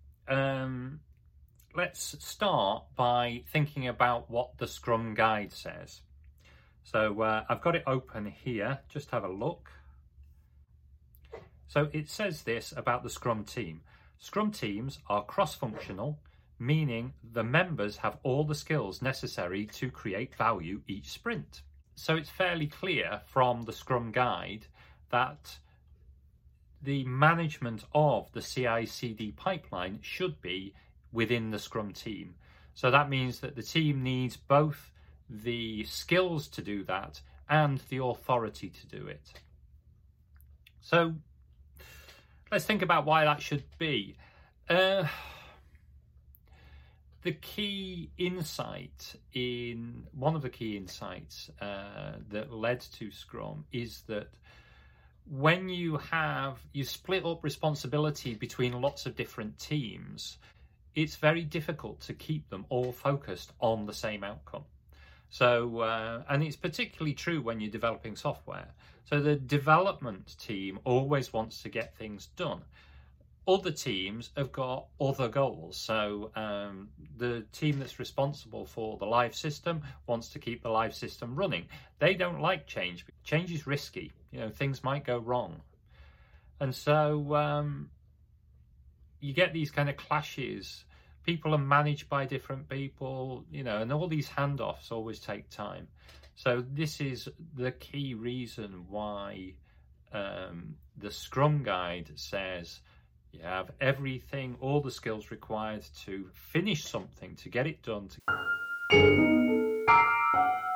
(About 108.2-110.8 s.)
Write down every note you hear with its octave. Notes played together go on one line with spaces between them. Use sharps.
F6
G1 G#4 C#7 F7
B3 D#4
A4
A#5 D6 E6 F6 C7 D7
F#5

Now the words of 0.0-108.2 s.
Um, let's start by thinking about what the Scrum Guide says. So uh, I've got it open here, just have a look. So it says this about the Scrum team. Scrum teams are cross-functional, meaning the members have all the skills necessary to create value each sprint. So it's fairly clear from the Scrum Guide that the management of the CI CD pipeline should be within the Scrum team. So that means that the team needs both the skills to do that and the authority to do it. So let's think about why that should be. Uh, the key insight in one of the key insights uh, that led to Scrum is that when you have you split up responsibility between lots of different teams, it's very difficult to keep them all focused on the same outcome. So, uh, and it's particularly true when you're developing software. So the development team always wants to get things done other teams have got other goals. So um, the team that's responsible for the live system wants to keep the live system running. They don't like change. Change is risky. You know, things might go wrong. And so um, you get these kind of clashes. People are managed by different people, you know, and all these handoffs always take time. So this is the key reason why um, the Scrum Guide says you have everything, all the skills required to finish something, to get it done, to